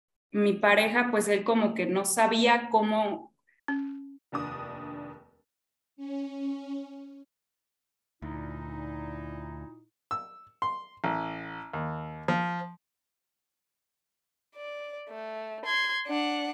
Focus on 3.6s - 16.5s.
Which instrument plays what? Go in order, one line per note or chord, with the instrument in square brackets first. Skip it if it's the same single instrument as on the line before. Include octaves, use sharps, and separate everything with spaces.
[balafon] C#4
[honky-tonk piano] F1 D#2 D4 D#6
[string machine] C#4
[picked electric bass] D2 [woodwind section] A#2 D#4 E4
[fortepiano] E6
C6
A1
D#2
F3
[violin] D5
A3
C6 G#6
D4 F#5